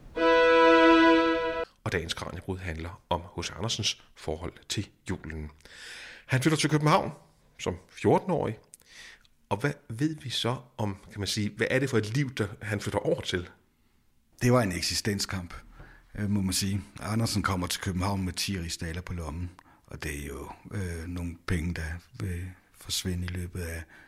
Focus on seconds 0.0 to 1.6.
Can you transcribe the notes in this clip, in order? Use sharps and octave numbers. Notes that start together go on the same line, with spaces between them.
E4 B4